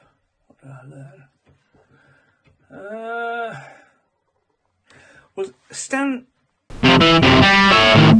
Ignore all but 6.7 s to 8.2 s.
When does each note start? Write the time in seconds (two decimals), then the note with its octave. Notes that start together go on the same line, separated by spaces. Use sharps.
6.84 C3 F3
7.01 E3
7.22 F#2 C3
7.42 G3
7.72 C#5 E5
7.96 A2 D#3